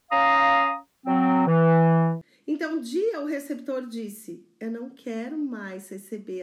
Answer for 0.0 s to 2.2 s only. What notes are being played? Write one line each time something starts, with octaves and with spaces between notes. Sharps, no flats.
C#4 F5 A#5 D#6
F#3 C4
E3